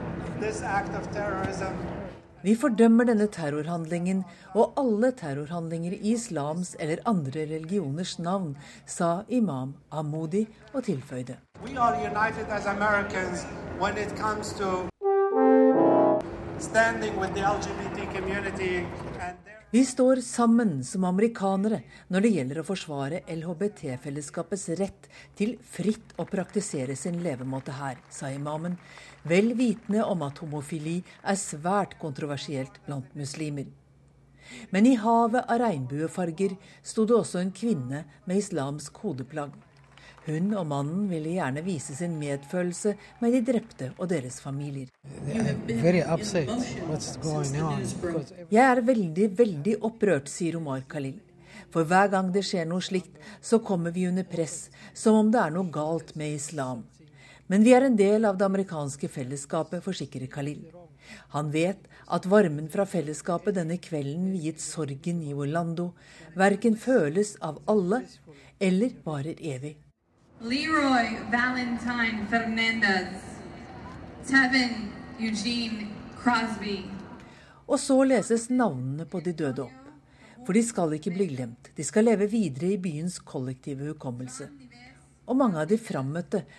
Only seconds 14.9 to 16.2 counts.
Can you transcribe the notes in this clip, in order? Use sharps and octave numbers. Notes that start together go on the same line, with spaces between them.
G4
C4 A4
B2 D#3 F#3 G#3 C#4 E4